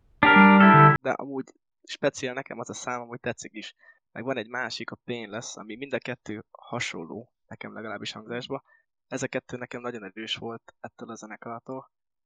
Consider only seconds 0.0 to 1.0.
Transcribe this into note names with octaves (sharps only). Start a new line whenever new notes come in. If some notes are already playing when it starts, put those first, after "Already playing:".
D4 G4 A#4
G3
E4 G4 A4
D3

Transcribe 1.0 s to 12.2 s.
De amúgy speciál nekem az a szám, hogy tetszik is. Meg van egy másik, a Pain lesz, ami mind a kettő hasonló, nekem legalábbis hangzásba. Ez a kettő nekem nagyon erős volt ettől a zenekartól.